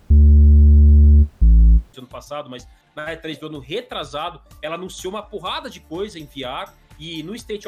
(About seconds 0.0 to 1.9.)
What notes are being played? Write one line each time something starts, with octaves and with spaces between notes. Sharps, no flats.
D2
A1